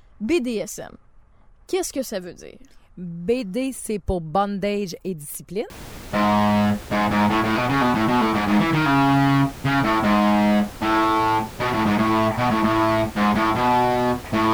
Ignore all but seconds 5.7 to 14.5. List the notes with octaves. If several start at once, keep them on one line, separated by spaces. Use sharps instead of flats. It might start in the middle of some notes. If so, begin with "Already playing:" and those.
G#2
G#2
G#2
A2
A2
B2
C#3
B2
A2
B2
A2
G#2
G#2
E3
D#3
C#3
C#3
A2
G#2
A2
B2
A2
G#2
A2
B2
A2
A2
G#2
A2
B2
A2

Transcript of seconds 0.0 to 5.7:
BDSM. Qu'est-ce que ça veut dire? BD, c'est pour bondage et discipline.